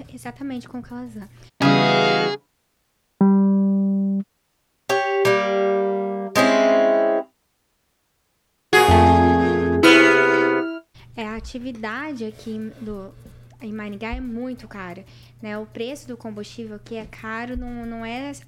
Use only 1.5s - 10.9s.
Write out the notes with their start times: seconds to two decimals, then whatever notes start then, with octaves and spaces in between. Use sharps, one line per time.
1.62 C#3 E3 G3 B3 F#4 G#4 D#5 F5
3.21 G3
4.89 G4 C#5
5.25 G3 A#3
6.36 G#3 C4 C#4 E4
8.73 A#2 F#4 G#4
8.88 F2 A3
9.83 C3 B3 E4 F6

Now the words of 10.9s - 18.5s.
É, a atividade aqui do, em Maringá é muito cara. Né? O preço do combustível que é caro não, não é